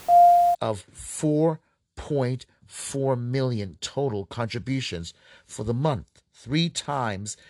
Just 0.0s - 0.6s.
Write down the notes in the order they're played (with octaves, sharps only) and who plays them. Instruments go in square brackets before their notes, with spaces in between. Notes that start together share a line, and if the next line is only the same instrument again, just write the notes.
[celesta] F5